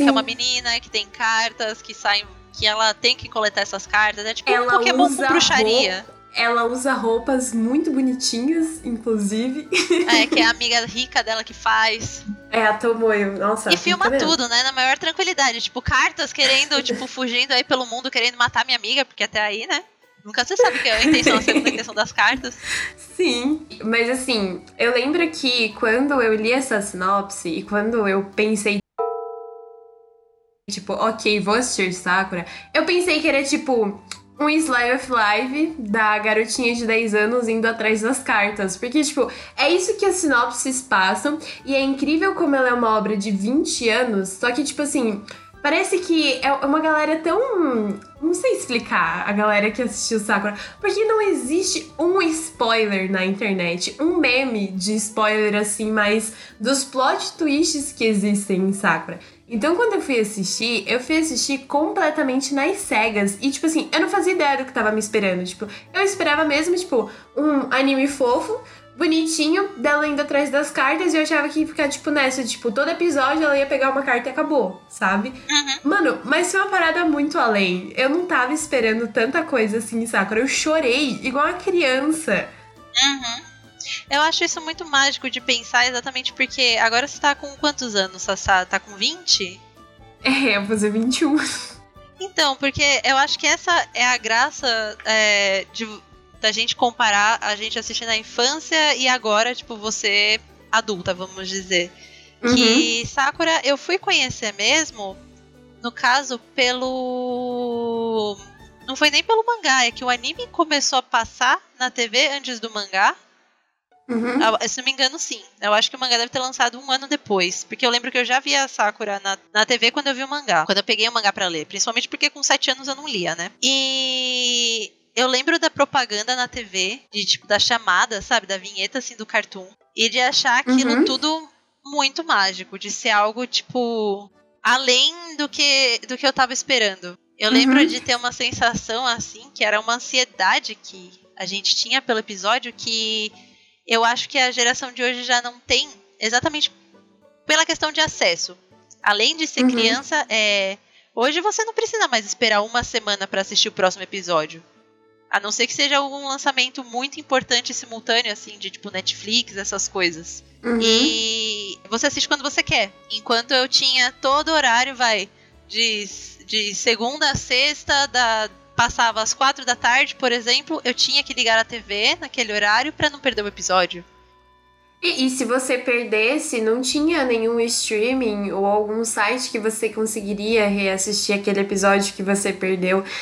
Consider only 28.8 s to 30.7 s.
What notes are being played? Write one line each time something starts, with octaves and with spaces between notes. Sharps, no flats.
A4 A#4 F5 G5 B5 E6